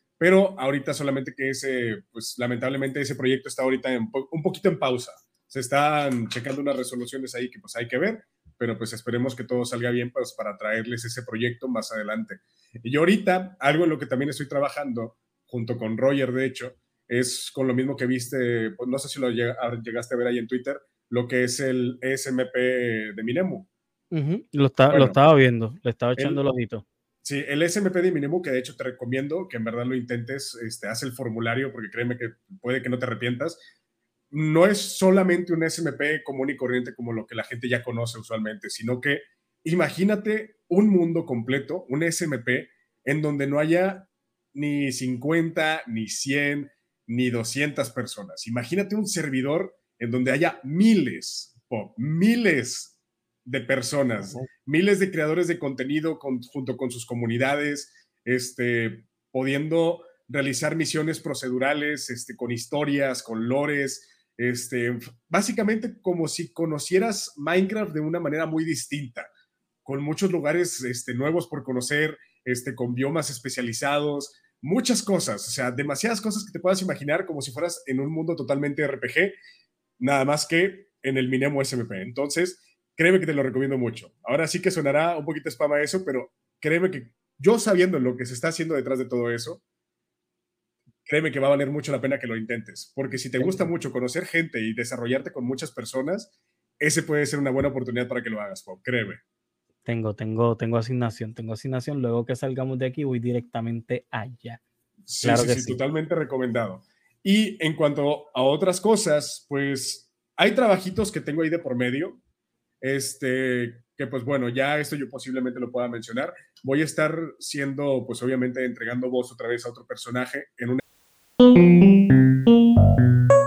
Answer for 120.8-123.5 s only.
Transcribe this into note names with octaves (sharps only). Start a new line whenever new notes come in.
B3
F3
G3
C3
A#3
G1
B2
C#5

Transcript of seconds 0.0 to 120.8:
Pero ahorita solamente que ese, pues lamentablemente ese proyecto está ahorita en po- un poquito en pausa. Se están checando unas resoluciones ahí que pues hay que ver, pero pues esperemos que todo salga bien pues, para traerles ese proyecto más adelante. Y yo ahorita, algo en lo que también estoy trabajando, junto con Roger, de hecho, es con lo mismo que viste, pues, no sé si lo llegaste a ver ahí en Twitter, lo que es el SMP de Minemu. Ujú, Lo, está- lo Bueno. estaba viendo, le estaba echando el ojito. Sí, el SMP de Minemu, que de hecho te recomiendo que en verdad lo intentes, este, haz el formulario, porque créeme que puede que no te arrepientas. No es solamente un SMP común y corriente como lo que la gente ya conoce usualmente, sino que imagínate un mundo completo, un SMP, en donde no haya ni 50, ni 100, ni 200 personas. Imagínate un servidor en donde haya miles, Pop, miles de personas, miles de creadores de contenido con- junto con sus comunidades, este, pudiendo realizar misiones procedurales, este, con historias, con lores, este, básicamente como si conocieras Minecraft de una manera muy distinta, con muchos lugares este, nuevos por conocer, este, con biomas especializados, muchas cosas, o sea, demasiadas cosas que te puedas imaginar como si fueras en un mundo totalmente RPG, nada más que en el Minemo SMP. Entonces, créeme que te lo recomiendo mucho. Ahora sí que sonará un poquito spam a eso, pero créeme que yo sabiendo lo que se está haciendo detrás de todo eso, créeme que va a valer mucho la pena que lo intentes, porque si te gusta mucho conocer gente y desarrollarte con muchas personas, ese puede ser una buena oportunidad para que lo hagas, Pop, créeme. Tengo, tengo, tengo asignación, tengo asignación. Luego que salgamos de aquí, voy directamente allá. Sí, Claro sí, que sí, sí. totalmente recomendado. Y en cuanto a otras cosas, pues hay trabajitos que tengo ahí de por medio. Este, que pues bueno, ya esto yo posiblemente lo pueda mencionar. Voy a estar siendo, pues obviamente, entregando voz otra vez a otro personaje en un